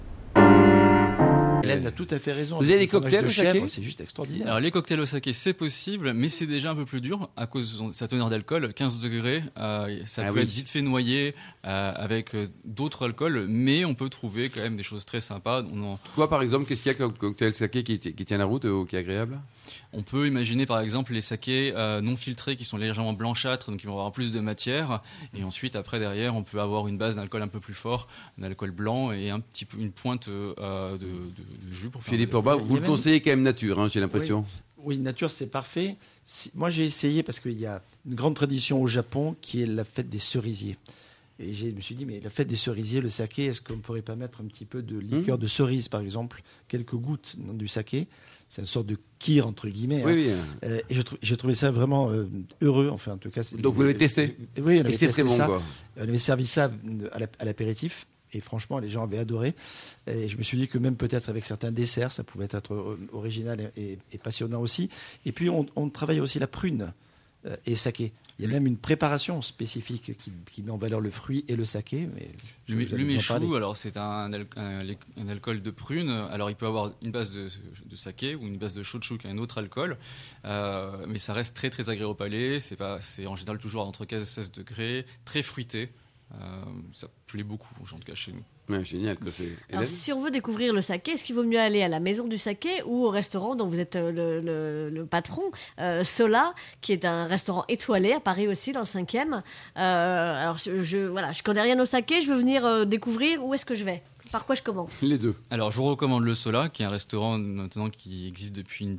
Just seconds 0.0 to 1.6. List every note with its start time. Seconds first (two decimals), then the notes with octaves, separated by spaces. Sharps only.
0.36 G#2 G3 D4 F4
1.19 D3 F3 C4 D#4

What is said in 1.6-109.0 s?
Hélène a tout à fait raison. Vous avez des cocktails de au saké chèvre, C'est juste extraordinaire. Alors les cocktails au saké c'est possible, mais c'est déjà un peu plus dur à cause de sa teneur d'alcool, 15 degrés. euh, ça Ah peut oui. être vite fait noyer euh, avec d'autres alcools, mais on peut trouver quand même des choses très sympas. On, en- Quoi, par exemple, qu'est-ce qu'il y a comme cocktail saké qui, qui tient la route ou qui est agréable? On peut imaginer par exemple les sakés euh, non filtrés qui sont légèrement blanchâtres, donc ils vont avoir plus de matière. Et ensuite après derrière on peut avoir une base d'alcool un peu plus fort, un alcool blanc et un petit peu une pointe euh, de, de- de jus pour faire Philippe Orba, vous le même- conseillez quand même nature, hein, j'ai l'impression. Oui, nature, c'est parfait. Si- moi, j'ai essayé parce qu'il y a une grande tradition au Japon qui est la fête des cerisiers. Et je me suis dit, mais la fête des cerisiers, le saké, est-ce qu'on ne pourrait pas mettre un petit peu de liqueur Mmh. de cerise, par exemple, quelques gouttes dans du saké? C'est une sorte de kir, entre guillemets. Oui, hein. oui. Euh, et trou- j'ai trouvé ça vraiment euh, heureux, enfin, en tout cas. Donc, vous l'avez testé? Oui, on Et avait c'est testé très bon, ça. quoi. On avait servi ça euh, à l'ap- à l'apéritif. Et franchement, les gens avaient adoré. Et je me suis dit que même peut-être avec certains desserts, ça pouvait être original et, et- et passionnant aussi. Et puis, on, on travaille aussi la prune et saké. Il y a même une préparation spécifique qui, qui met en valeur le fruit et le saké. Mais Le, le méchou, alors c'est un, un, un alcool de prune. Alors il peut avoir une base de, de saké ou une base de shochu qui est un autre alcool, Euh, mais ça reste très très agréable au palais. C'est en général toujours entre 15 et 16 degrés, très fruité. Euh, ça plaît beaucoup, en tout cas chez nous. Ouais, génial. Alors, si on veut découvrir le saké, est-ce qu'il vaut mieux aller à la maison du saké ou au restaurant dont vous êtes euh, le, le- le patron, euh, Sola, qui est un restaurant étoilé à Paris aussi, dans le 5e Euh, Alors, je, je, voilà, je connais rien au saké, je veux venir euh, découvrir. Où est-ce que je vais? Par quoi je commence? Les deux. Alors, je vous recommande le Sola, qui est un restaurant maintenant qui existe depuis une-